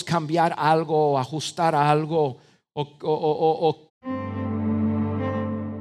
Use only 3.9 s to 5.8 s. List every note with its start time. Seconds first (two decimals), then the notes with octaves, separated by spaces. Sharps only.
4.06 G2 D3 A3 C4
5.18 C4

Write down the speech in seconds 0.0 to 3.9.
cambiar algo, ajustar algo o, o